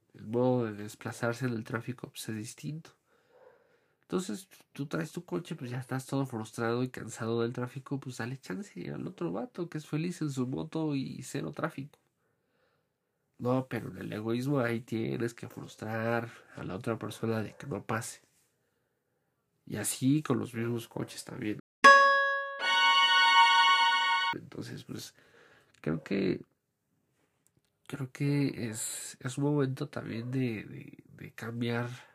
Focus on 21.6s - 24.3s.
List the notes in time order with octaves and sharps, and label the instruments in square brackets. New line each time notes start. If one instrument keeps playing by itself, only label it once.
[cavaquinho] C#5
[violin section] A#5 C#6 F#6